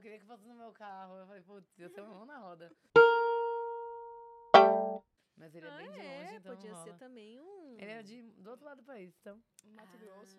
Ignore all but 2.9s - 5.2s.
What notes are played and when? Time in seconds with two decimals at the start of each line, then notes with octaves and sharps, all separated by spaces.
2.96 A#4
4.54 G3 A3 G5